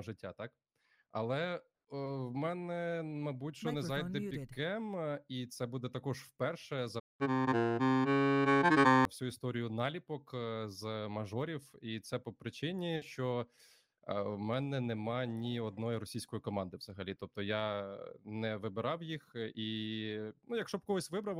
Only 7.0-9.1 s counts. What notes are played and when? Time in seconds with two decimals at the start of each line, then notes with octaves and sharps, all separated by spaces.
7.21 C#3
7.27 C3
7.47 C3
7.53 A#2
7.79 C3
8.05 C#3
8.45 C#3
8.63 F3
8.70 D#3
8.76 C#3
8.84 C3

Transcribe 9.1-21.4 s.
всю історію наліпок з мажорів. І це по причині, що в мене нема ні одної російської команди взагалі. Тобто я не вибирав їх, е, і ну, якщо б когось вибрав